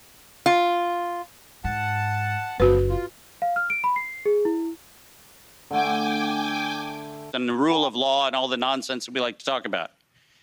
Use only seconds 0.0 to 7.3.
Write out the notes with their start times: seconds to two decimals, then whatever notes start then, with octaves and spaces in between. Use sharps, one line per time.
0.46 F4
1.64 G#2 F#5 A5
2.60 F#1 F3 B3 F#4 B4
2.90 F4
3.42 F5
3.56 F6
3.70 D7
3.84 B5
3.96 C7
4.26 G#4
4.45 E4
5.71 D3 A3 G5 G#5 D6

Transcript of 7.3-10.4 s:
and the rule of law and all the nonsense that we like to talk about.